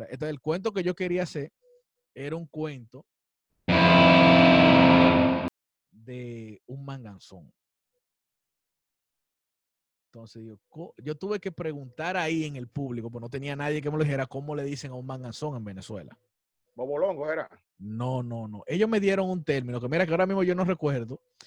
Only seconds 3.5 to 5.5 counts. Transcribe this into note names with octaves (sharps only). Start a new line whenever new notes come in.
F2 E4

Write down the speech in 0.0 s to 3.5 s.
Entonces, el cuento que yo quería hacer era un cuento